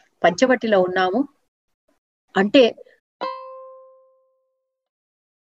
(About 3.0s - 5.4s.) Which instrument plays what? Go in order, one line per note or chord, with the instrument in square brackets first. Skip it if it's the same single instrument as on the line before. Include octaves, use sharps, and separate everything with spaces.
[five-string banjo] C5 B5